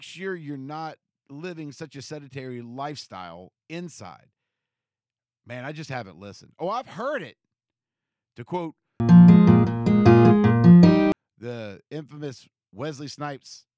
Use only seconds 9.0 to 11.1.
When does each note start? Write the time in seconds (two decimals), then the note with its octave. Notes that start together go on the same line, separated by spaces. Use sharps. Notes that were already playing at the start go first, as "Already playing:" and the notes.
Already playing: A#2
9.09 F3
9.28 G#3
9.47 A#2
9.67 A#2
9.86 G#3
10.05 A#2 F4 G#4
10.25 G#3
10.44 A#2
10.64 F3
10.83 G3 D#4 G4